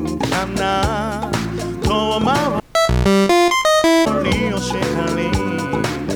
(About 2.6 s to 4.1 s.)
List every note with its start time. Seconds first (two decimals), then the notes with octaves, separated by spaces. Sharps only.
2.75 E5
2.89 B1
3.06 G3
3.29 F4
3.51 C6
3.65 D#5
3.84 E4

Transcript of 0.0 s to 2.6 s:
かな遠回